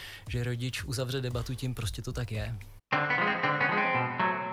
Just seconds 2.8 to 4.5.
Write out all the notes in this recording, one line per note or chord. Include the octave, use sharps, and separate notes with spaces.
D3 C4
B3
F3 G#3
C4
D3 C4
B3 C#4
F3 G#3
C4
B2
F#3 A3